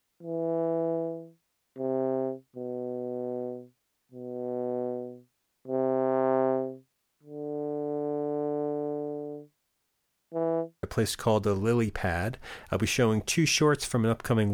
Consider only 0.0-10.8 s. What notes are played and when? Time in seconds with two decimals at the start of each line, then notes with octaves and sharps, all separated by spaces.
0.23 E3
1.79 C3
2.56 B2
4.12 B2
5.68 C3
7.23 D3
10.34 E3